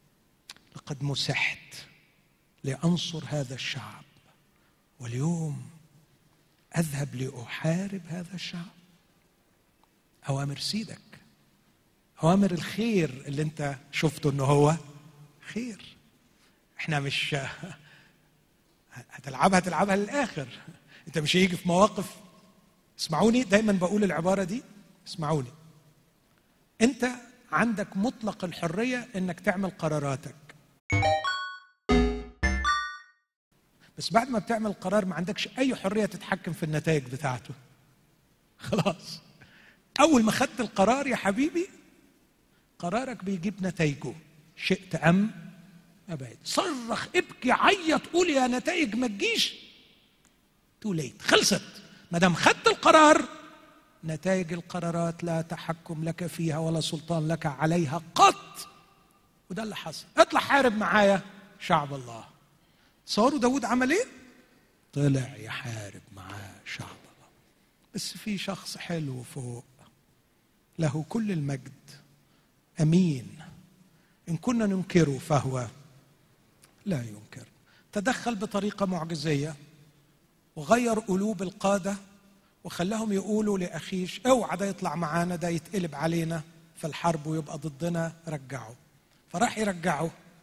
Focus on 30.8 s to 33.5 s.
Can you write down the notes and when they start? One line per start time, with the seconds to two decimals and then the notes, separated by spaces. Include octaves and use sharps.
30.90 G2 C#7
31.02 D#5 G5
31.24 C#6 F#6
31.89 A1 B3 G#4
32.43 C2 A6 C7
32.65 D6 F#6 A#6